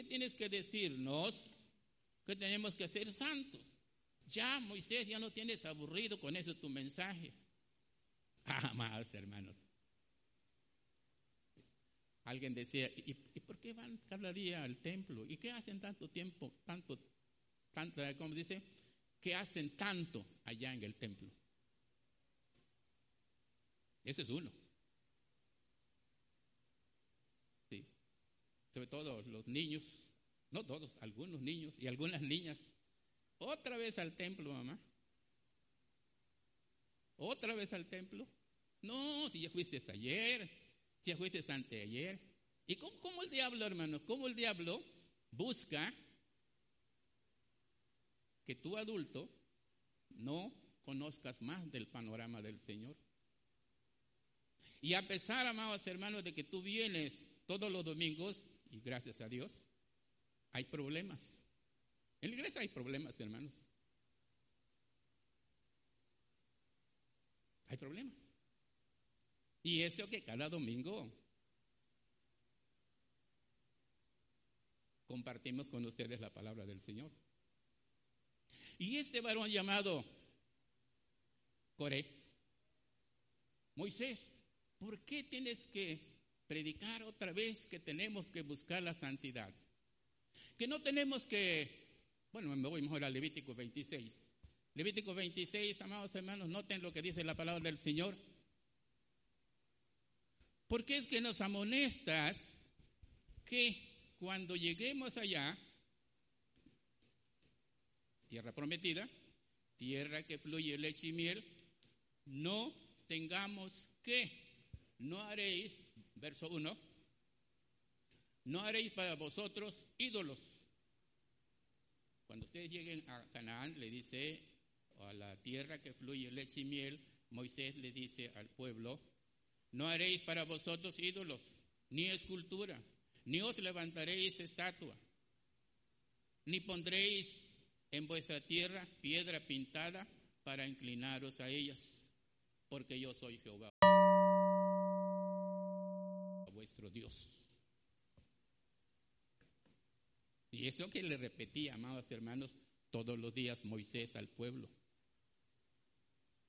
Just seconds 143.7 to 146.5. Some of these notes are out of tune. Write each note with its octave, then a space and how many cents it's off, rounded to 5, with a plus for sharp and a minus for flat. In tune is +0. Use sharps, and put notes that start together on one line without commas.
F#3 +0 D5 +20 B5 -35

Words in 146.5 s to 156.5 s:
vuestro Dios. Y eso que le repetía, amados hermanos, todos los días Moisés al pueblo.